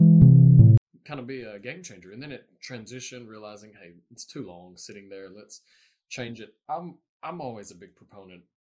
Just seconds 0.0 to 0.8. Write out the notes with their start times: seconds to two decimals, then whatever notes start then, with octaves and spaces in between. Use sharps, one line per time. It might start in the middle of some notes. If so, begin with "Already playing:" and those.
Already playing: E3 G#3
0.21 C3
0.59 A2